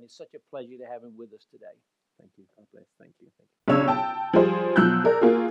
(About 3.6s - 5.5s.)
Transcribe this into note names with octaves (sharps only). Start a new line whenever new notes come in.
B1 C#3 D4 C#5 E6
G5 A5
F3 G3 G#4 C5
B2 F3 F#3 E6 F#6 G6
G#4 A#4 D5
A#3 F4 F#4 G#4